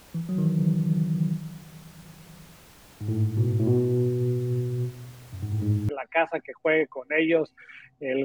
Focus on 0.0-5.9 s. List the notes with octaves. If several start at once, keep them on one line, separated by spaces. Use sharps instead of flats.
E3
F#3
D#3
E3
C#3
G#2
A2
B2
A2
B2
F#2
G#2
A2
G#2